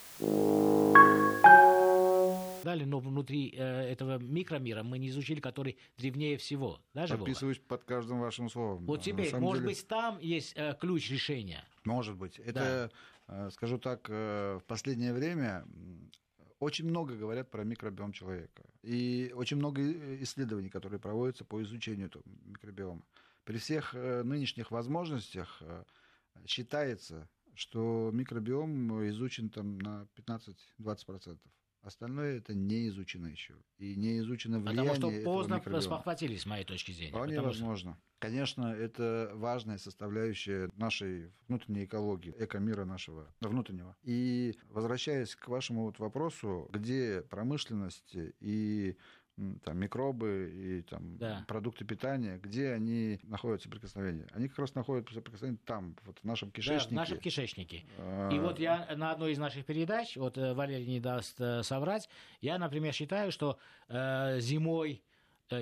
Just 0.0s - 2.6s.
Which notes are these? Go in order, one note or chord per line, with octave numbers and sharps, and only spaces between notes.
G#1
C#6 G#6
F#3 G#5 G6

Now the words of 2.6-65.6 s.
далее, но внутри этого микромира мы не изучили, который древнее всего. Да, Подписываюсь под каждым вашим словом. Вот теперь, может деле... быть, там есть э, ключ решения? Может быть. Это, да. Э, скажу так, э, в последнее время очень много говорят про микробиом человека. И очень много исследований, которые проводятся по изучению этого микробиома. При всех э, нынешних возможностях э, считается, что микробиом изучен там на 15-20%. Остальное это не изучено еще. И не изучено влияние Потому что поздно спохватились, с моей точки зрения. Вполне Потому возможно. Что... Конечно, это важная составляющая нашей внутренней экологии, экомира нашего внутреннего. И возвращаясь к вашему вот вопросу, где промышленность и там, микробы и там, да. продукты питания, где они находят соприкосновение? Они как раз находят соприкосновение там, вот в нашем кишечнике. Да, в нашем кишечнике. А... И вот я на одной из наших передач, вот э, Валерий не даст э, соврать, я, например, считаю, что э, зимой Э,